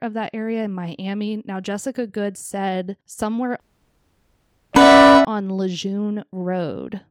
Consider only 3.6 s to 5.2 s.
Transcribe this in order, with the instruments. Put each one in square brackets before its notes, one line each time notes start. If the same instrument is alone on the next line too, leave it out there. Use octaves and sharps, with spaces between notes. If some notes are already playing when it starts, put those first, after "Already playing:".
[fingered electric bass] C#4 [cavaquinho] B4 [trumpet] D5 [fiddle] E5 F#5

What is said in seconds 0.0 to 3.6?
of that area in Miami. Now, Jessica Good said somewhere